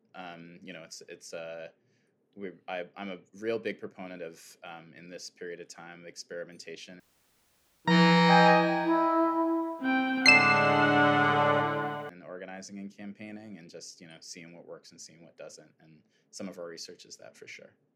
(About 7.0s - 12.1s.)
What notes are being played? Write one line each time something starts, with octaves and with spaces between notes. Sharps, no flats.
E3 F3 A#5
D#5 G5 G#5
E4
C4 G5
A2 D3 G#3 D4 F#5 C7 E7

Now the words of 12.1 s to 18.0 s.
and organizing and campaigning and just you know seeing what works and seeing what doesn't and some of our research is that for sure.